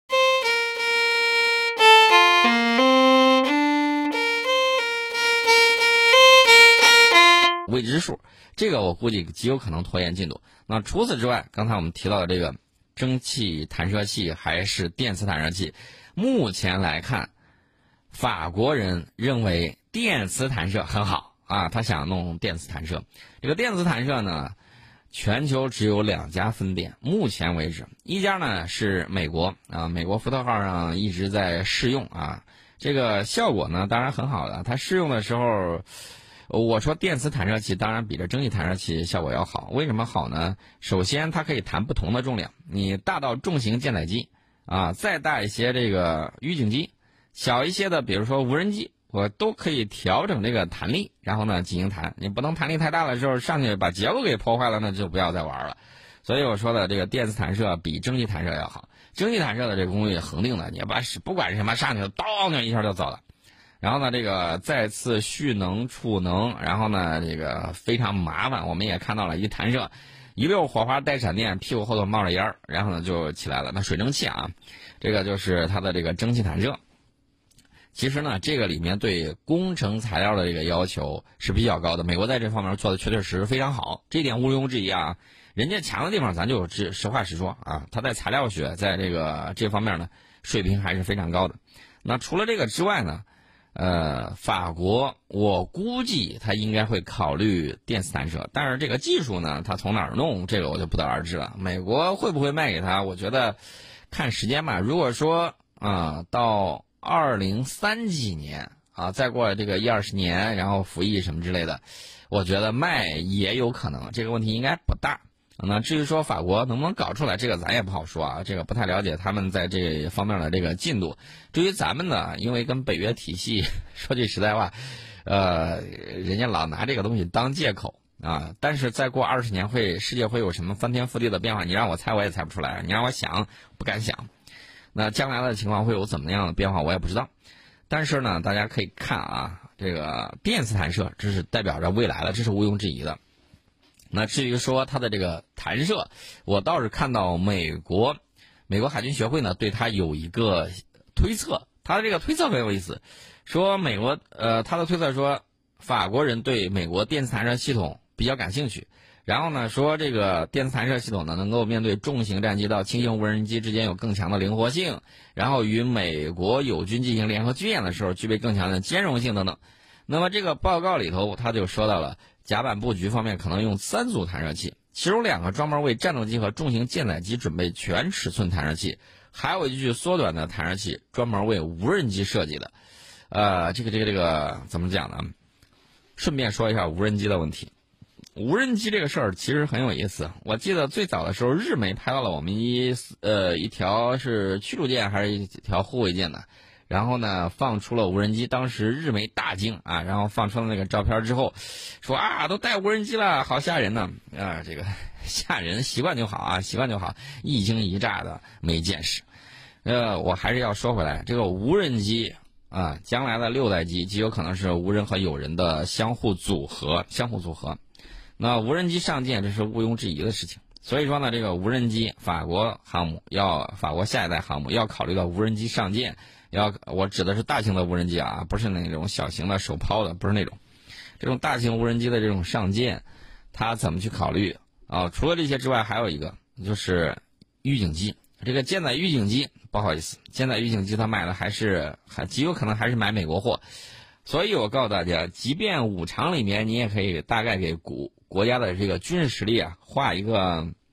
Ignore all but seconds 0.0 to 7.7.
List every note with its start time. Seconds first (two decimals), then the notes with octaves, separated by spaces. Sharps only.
0.10 C5
0.44 A#4
0.78 A#4
1.77 A4
2.11 F4
2.44 A#3
2.78 C4
3.45 D4
4.12 A#4
4.45 C5
4.79 A#4
5.12 A#4
5.46 A#4
5.79 A#4
6.12 C5
6.46 A#4
6.80 A#4
7.13 F4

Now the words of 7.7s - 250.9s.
未知数，这个我估计极有可能拖延进度。那除此之外，刚才我们提到的这个蒸汽弹射器还是电磁弹射器，目前来看，法国人认为电磁弹射很好啊，他想弄电磁弹射。这个电磁弹射呢，全球只有两家分店，目前为止，一家呢是美国啊，美国福特号上一直在试用啊，这个效果呢当然很好的，它试用的时候。我说电磁弹射器当然比这蒸汽弹射器效果要好，为什么好呢？首先它可以弹不同的重量，你大到重型舰载机，啊，再大一些这个预警机，小一些的比如说无人机，我都可以调整这个弹力，然后呢进行弹。你不能弹力太大的时候上去把结构给破坏了，那就不要再玩了。所以我说的这个电磁弹射比蒸汽弹射要好，蒸汽弹射的这个功率恒定的，你把不管是什么上去，当就一下就走了。然后呢，这个再次蓄能储能，然后呢，这个非常麻烦。我们也看到了一弹射，一溜火花带闪电，屁股后头冒着烟儿，然后呢就起来了。那水蒸气啊，这个就是它的这个蒸汽弹射。其实呢，这个里面对工程材料的这个要求是比较高的。美国在这方面做的确确实实非常好，这一点毋庸置疑啊。人家强的地方，咱就实实话实说啊。他在材料学，在这个这方面呢，水平还是非常高的。那除了这个之外呢？呃，法国，我估计他应该会考虑电磁弹射，但是这个技术呢，他从哪儿弄，这个我就不得而知了。美国会不会卖给他？我觉得看时间吧。如果说啊，到二零三几年啊，再过这个一二十年，然后服役什么之类的，我觉得卖也有可能，这个问题应该不大。那至于说法国能不能搞出来，这个咱也不好说啊，这个不太了解他们在这方面的这个进度。至于咱们呢，因为跟北约体系， 说句实在话，呃，人家老拿这个东西当借口啊。但是再过二十年，会世界会有什么翻天覆地的变化？你让我猜，我也猜不出来；你让我想，不敢想。那将来的情况会有怎么样的变化，我也不知道。但是呢，大家可以看啊，这个电磁弹射，这是代表着未来的，这是毋庸置疑的。那至于说它的这个弹射，我倒是看到美国，美国海军学会呢对它有一个推测，它的这个推测很有意思，说美国呃他的推测说法国人对美国电磁弹射系统比较感兴趣，然后呢说这个电磁弹射系统呢能够面对重型战机到轻型无人机之间有更强的灵活性，然后与美国友军进行联合军演的时候具备更强的兼容性等等。那么这个报告里头他就说到了。甲板布局方面可能用三组弹射器，其中两个专门为战斗机和重型舰载机准备全尺寸弹射器，还有一具缩短的弹射器专门为无人机设计的。呃，这个这个这个怎么讲呢？顺便说一下无人机的问题。无人机这个事儿其实很有意思。我记得最早的时候，日媒拍到了我们一呃一条是驱逐舰还是一条护卫舰的。然后呢，放出了无人机，当时日媒大惊啊！然后放出了那个照片之后，说啊，都带无人机了，好吓人呢！啊，这个吓人，习惯就好啊，习惯就好，一惊一乍的没见识。呃，我还是要说回来，这个无人机啊，将来的六代机极有可能是无人和有人的相互组合，相互组合。那无人机上舰，这是毋庸置疑的事情。所以说呢，这个无人机，法国航母要法国下一代航母要考虑到无人机上舰。要我指的是大型的无人机啊，不是那种小型的手抛的，不是那种，这种大型无人机的这种上舰，它怎么去考虑啊？除了这些之外，还有一个就是预警机。这个舰载预警机，不好意思，舰载预警机它买的还是还极有可能还是买美国货，所以我告诉大家，即便五常里面，你也可以大概给估国家的这个军事实力啊画一个